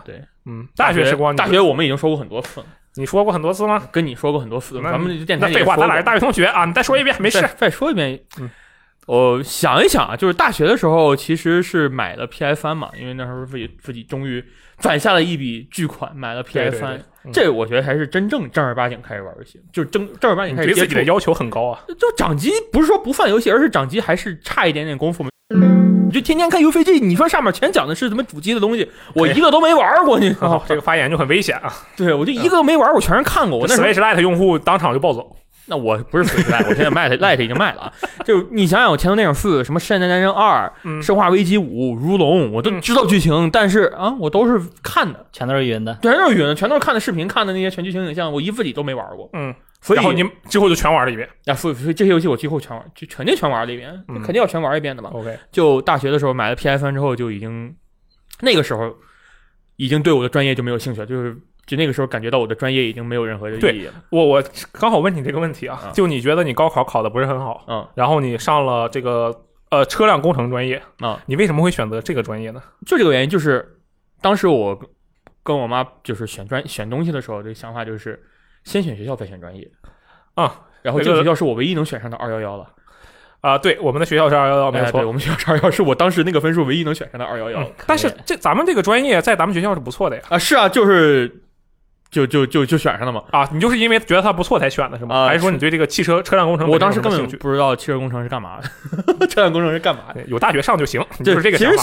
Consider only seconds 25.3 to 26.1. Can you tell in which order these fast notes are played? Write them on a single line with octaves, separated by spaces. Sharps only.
A3 F#3 E3 C4